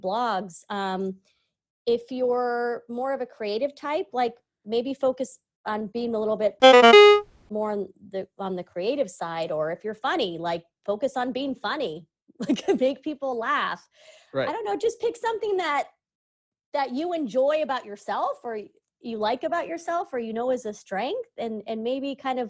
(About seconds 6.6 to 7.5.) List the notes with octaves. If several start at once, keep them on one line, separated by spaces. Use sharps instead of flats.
C4
B3
A#3
G#4